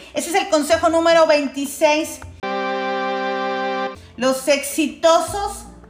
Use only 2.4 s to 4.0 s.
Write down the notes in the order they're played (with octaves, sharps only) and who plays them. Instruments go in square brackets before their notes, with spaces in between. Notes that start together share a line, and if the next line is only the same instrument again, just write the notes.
[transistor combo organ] G3 C4 G4 D5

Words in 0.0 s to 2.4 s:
Ese es el consejo número 26.